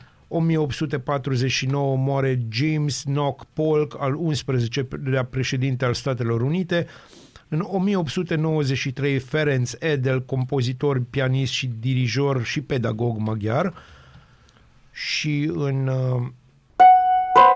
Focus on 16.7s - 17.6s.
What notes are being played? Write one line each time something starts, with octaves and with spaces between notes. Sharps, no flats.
F#5
B4 C5